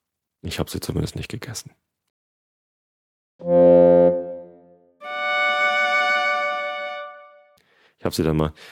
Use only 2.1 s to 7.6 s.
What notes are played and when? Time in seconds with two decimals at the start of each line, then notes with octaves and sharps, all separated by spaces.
3.42 F2 F3
5.06 D5 F#5